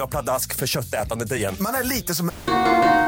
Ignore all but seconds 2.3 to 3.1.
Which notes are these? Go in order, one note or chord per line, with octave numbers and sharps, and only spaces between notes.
A#3 F#4
A#3 F4
D#4 F#4